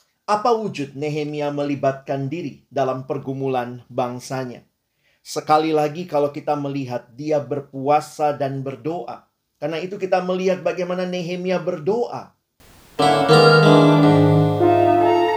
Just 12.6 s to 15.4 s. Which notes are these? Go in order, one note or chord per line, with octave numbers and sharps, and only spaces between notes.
D3 A#3 C#4 E4 F#5
D#3 G#3 A#3 B3 A#5 F6
E3 G#3 D4
G#2
D#4 F4 E5
A4 A#5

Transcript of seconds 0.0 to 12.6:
Apa wujud Nehemia melibatkan diri dalam pergumulan bangsanya? Sekali lagi kalau kita melihat dia berpuasa dan berdoa. Karena itu kita melihat bagaimana Nehemia berdoa